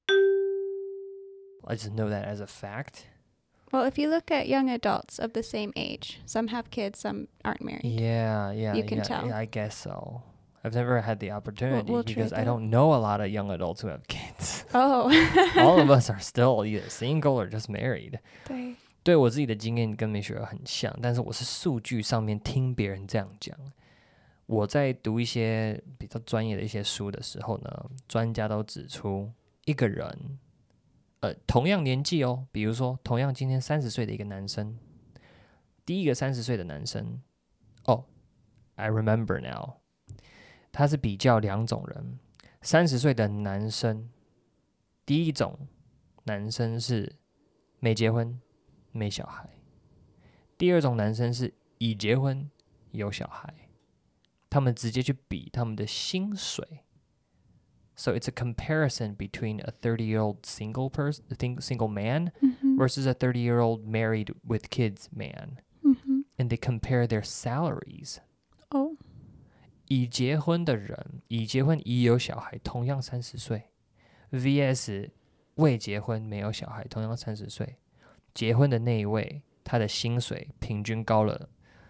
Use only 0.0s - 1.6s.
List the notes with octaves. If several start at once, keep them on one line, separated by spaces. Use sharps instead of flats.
G4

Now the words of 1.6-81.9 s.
I just know that as a fact. Well, if you look at young adults of the same age, some have kids, some aren't married. Yeah, yeah, You can yeah, tell. yeah, I guess so. I've never had the opportunity we'll because trade I that. don't know a lot of young adults who have kids. kids. Oh，All of us are still either single or just married. 对，对我自己的经验跟美雪儿很像，但是我是数据上面听别人这样讲。我在读一些比较专业的一些书的时候呢，专家都指出，一个人，呃，同样年纪哦，比如说同样今天三十岁的一个男生，第一个三十岁的男生，哦，I remember now，他是比较两种人，三十岁的男生，第一种男生是没结婚。没小孩。第二种男生是已结婚有小孩，他们直接去比他们的薪水。So it's a comparison between a 30-year-old single person, think single man, 嗯哼， versus a 30-year-old married with kids man, 嗯哼， and they compare their salaries. 哦，已结婚的人，已结婚已有小孩，同样三十岁，VS 未结婚没有小孩，同样三十岁。结婚的那一位，他的薪水平均高了，